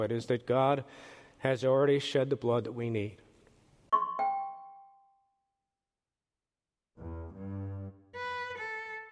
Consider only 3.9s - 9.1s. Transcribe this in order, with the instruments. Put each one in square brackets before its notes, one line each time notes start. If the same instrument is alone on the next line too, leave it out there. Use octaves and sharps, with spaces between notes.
[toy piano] C6 C#6
G5
[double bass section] E2
G2
[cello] B4
A4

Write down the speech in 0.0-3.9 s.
it, is that God has already shed the blood that we need.